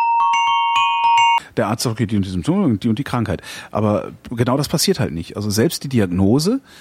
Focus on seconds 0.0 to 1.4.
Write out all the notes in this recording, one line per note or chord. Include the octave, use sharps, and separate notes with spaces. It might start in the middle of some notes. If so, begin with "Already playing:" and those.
Already playing: A#5
C#6
C#7 F7
C#6
C#6 D#7 F#7
A#5
C#7 F7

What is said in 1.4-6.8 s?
der Arzt sagt, okay, die und die Symptome und die und die Krankheit. Aber genau das passiert halt nicht. Also selbst die Diagnose